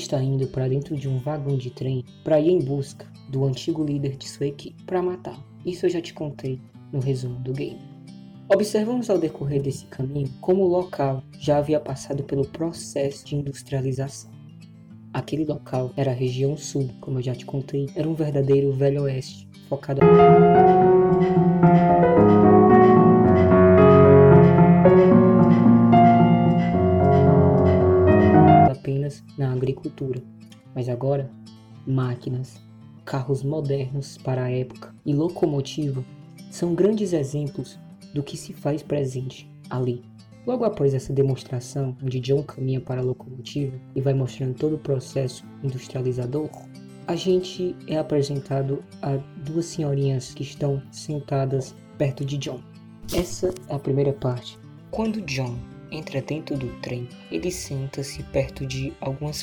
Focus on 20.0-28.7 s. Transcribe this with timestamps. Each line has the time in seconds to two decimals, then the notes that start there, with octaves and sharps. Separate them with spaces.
20.01 F3 G#4
20.19 F5
20.28 F3
20.37 F5
20.55 F#3 F#5
20.82 F#3
21.09 F3
21.36 F3
21.63 F3 F5
21.76 F5
21.89 F3 D#5
22.03 B4
22.17 G#2 G#4
22.43 G#2 F#4
22.70 A#2 F#4
22.96 F3
23.24 F#2
23.51 F#2
23.78 C#3 G#4
24.04 C#3
24.31 F3
24.58 F3
24.85 F#3 C#5
25.11 A#2
25.39 F3
25.66 A#2
25.92 F3 F5
26.20 F3
26.46 F3
26.73 F#2
27.00 C#3 F5
27.27 F2
27.54 F#2
27.81 F#2
28.07 G#2 D#5
28.21 D#5
28.34 D#3 F#5
28.48 F5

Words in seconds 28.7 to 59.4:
apenas na agricultura. Mas agora, máquinas, carros modernos para a época e locomotiva são grandes exemplos do que se faz presente ali. Logo após essa demonstração, onde John caminha para a locomotiva e vai mostrando todo o processo industrializador, a gente é apresentado a duas senhorinhas que estão sentadas perto de John. Essa é a primeira parte. Quando John entra dentro do trem, ele senta-se perto de algumas